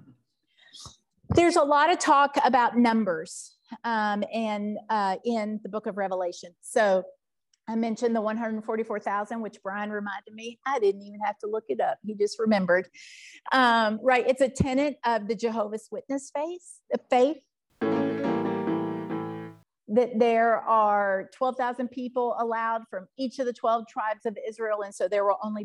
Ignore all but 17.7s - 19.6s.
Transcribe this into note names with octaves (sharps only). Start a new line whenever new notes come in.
A2 E3 A3 C#4
A#3
A3 C#4
A3
C#4
A2 E3 G3 A#3
G3 A#3
A2 E3
A2 E3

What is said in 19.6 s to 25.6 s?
that there are 12,000 people allowed from each of the 12 tribes of Israel. And so there will only